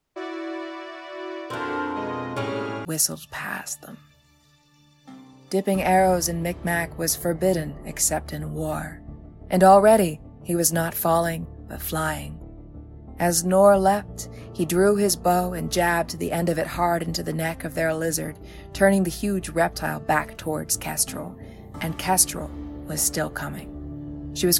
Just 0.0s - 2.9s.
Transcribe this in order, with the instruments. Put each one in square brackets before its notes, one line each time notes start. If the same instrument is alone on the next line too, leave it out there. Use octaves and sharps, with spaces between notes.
[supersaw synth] E4 F#4 D5
[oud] F2 C4 [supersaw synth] D4 F#4 A#4
[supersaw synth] B2 G#3 D#5
[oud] A2 G3 C#4 [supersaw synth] G#4 F6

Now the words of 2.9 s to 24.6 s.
whistled past them. Dipping arrows in Micmac was forbidden except in war, and already he was not falling, but flying. As Nor leapt, he drew his bow and jabbed the end of it hard into the neck of their lizard, turning the huge reptile back towards Kestrel, and Kestrel was still coming. She was